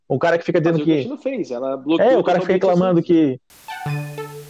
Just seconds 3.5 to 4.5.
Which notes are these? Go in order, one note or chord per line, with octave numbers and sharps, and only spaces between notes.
F#5 G5 A5
D3 A6 D#7
A4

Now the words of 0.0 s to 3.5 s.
O cara que fica dizendo que... que a China fez, ela bloqueou É, o cara que fica reclamando que...